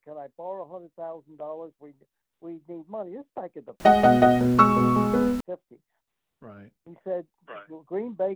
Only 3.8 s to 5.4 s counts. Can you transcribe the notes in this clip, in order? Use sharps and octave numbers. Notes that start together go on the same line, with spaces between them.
G#3 D#5 F#5
B2 D#5 F#5
B2 D#5 F#5
B2
G#3 C#6 E6
B2
G#3
B3